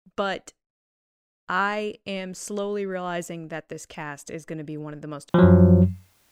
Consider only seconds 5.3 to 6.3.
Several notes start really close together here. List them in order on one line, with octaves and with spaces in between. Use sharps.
F3 F#3 F#2